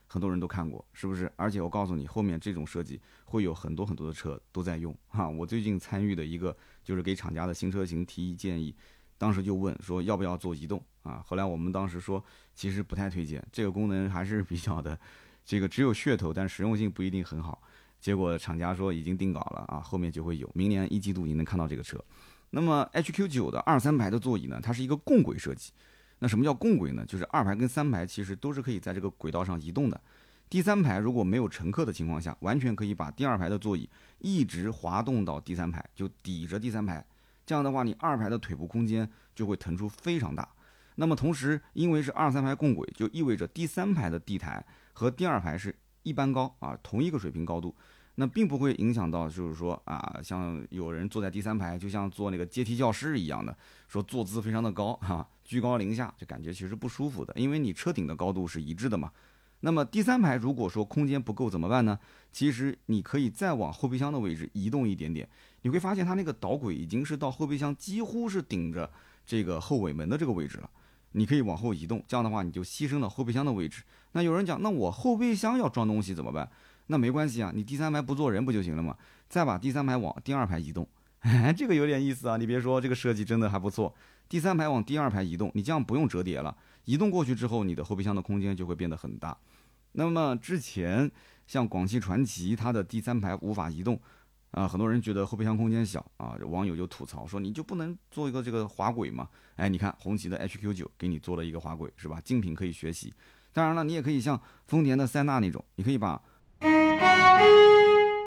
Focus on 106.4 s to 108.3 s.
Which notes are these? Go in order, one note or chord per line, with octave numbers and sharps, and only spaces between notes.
D#4
F#4
G#4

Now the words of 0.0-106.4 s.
很多人都看过，是不是？而且我告诉你，后面这种设计会有很多很多的车都在用哈。我最近参与的一个就是给厂家的新车型提建议，当时就问说要不要做移动啊？后来我们当时说其实不太推荐，这个功能还是比较的这个只有噱头，但实用性不一定很好。结果厂家说已经定稿了啊，后面就会有，明年一季度你能看到这个车。那么 HQ9 的二三排的座椅呢，它是一个共轨设计。那什么叫共轨呢？就是二排跟三排其实都是可以在这个轨道上移动的。第三排如果没有乘客的情况下，完全可以把第二排的座椅一直滑动到第三排，就抵着第三排。这样的话，你二排的腿部空间就会腾出非常大。那么同时，因为是二三排共轨，就意味着第三排的地台和第二排是一般高啊，同一个水平高度。那并不会影响到，就是说啊，像有人坐在第三排，就像坐那个阶梯教室一样的，说坐姿非常的高哈，居高临下，就感觉其实不舒服的，因为你车顶的高度是一致的嘛。那么第三排如果说空间不够怎么办呢？其实你可以再往后备箱的位置移动一点点，你会发现它那个导轨已经是到后备箱几乎是顶着这个后尾门的这个位置了，你可以往后移动，这样的话你就牺牲了后备箱的位置。那有人讲，那我后备箱要装东西怎么办？那没关系啊，你第三排不坐人不就行了吗？再把第三排往第二排移动，哎 这个有点意思啊。你别说，这个设计真的还不错。第三排往第二排移动，你这样不用折叠了，移动过去之后，你的后备箱的空间就会变得很大。那么之前像广汽传祺，它的第三排无法移动啊，很多人觉得后备箱空间小啊，网友就吐槽说，你就不能做一个这个滑轨吗？哎，你看红旗的 HQ9 给你做了一个滑轨，是吧？竞品可以学习。当然了，你也可以像丰田的塞纳那种，你可以把。